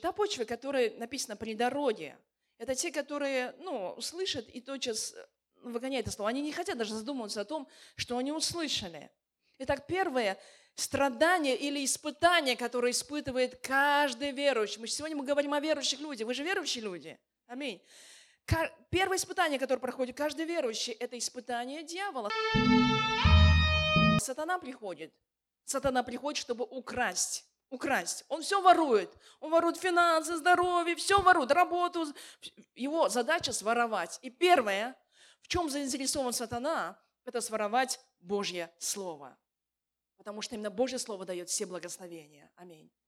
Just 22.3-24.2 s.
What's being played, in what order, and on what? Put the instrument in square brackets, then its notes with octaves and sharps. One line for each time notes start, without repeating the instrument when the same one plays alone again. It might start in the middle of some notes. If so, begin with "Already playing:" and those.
Already playing: [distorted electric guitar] A4
[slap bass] C#3 G#3 B3
[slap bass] E2 D#3 G#3 [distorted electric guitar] D#5
[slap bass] E3 A3